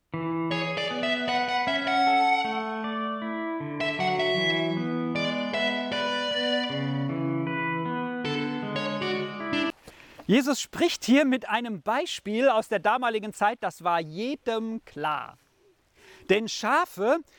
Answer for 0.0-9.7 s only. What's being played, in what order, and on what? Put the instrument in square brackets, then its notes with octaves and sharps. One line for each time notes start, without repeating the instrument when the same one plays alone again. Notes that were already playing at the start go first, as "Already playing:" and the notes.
[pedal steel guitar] E3
[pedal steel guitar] G#4 [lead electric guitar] C#5
[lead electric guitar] D5
[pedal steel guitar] B3
[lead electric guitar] E5
[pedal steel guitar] B4 [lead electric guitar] F#5
[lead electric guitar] F#5
[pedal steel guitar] C#4 [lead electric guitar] E5
[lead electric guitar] F#5
[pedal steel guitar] A4
A3
D5
E4
D3
[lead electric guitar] E5
[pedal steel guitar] F#3 [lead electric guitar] F#5
[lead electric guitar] E5
[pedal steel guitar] E3
B3
[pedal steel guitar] G#3 [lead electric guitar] D5
[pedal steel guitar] B3 [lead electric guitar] E5
[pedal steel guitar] B4 [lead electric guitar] D5
[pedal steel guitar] B3
C#3
E3
B4
B3
[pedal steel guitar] D3 [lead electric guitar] A4
[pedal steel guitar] G#3
[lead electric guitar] C#5
[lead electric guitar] F#4 [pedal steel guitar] D5
[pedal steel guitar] E4
[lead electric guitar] D4